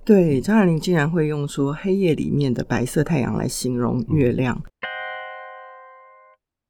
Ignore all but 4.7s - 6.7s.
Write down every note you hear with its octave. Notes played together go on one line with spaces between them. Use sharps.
C5 D#5 F#5 G5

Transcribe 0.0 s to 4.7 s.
对，张爱玲竟然会用说黑夜里面的白色太阳来形容月亮，